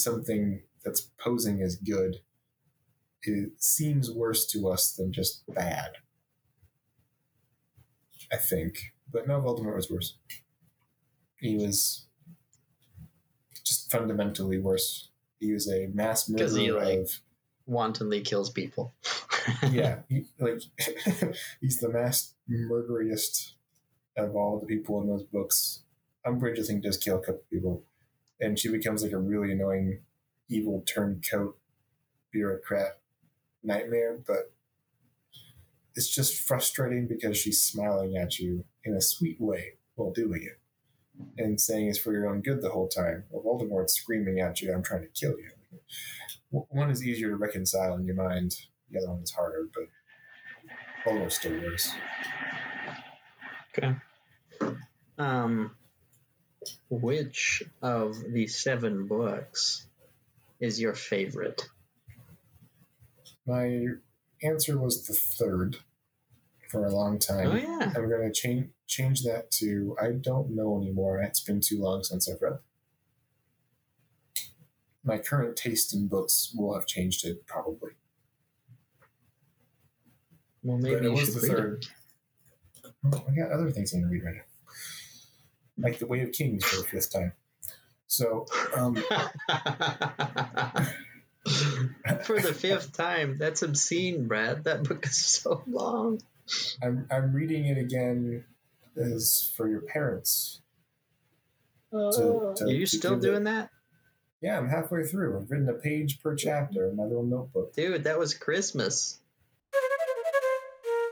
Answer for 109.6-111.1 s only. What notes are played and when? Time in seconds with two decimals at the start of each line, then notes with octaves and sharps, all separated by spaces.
109.73 C#5
109.81 C5
109.90 C#5
109.99 E5
110.07 C5
110.16 A#4
110.24 E5
110.33 C#5
110.42 C5
110.85 A#4